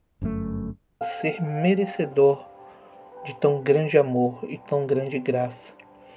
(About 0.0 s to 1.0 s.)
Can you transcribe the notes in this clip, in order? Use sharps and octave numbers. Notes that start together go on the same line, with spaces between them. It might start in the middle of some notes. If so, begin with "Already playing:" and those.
G1 F#2 A2 A3